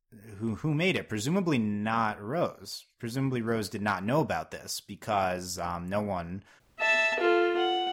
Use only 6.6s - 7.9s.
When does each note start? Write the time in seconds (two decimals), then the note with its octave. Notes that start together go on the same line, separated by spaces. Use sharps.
6.80 E5 A5
7.20 F4 A4
7.58 F#5